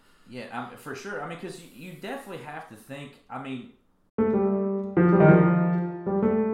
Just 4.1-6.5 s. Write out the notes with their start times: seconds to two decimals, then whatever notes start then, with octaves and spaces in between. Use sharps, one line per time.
4.18 A3
4.33 G3
4.97 F3
5.12 G3
5.20 D#3
5.28 F3
6.06 G3
6.22 A3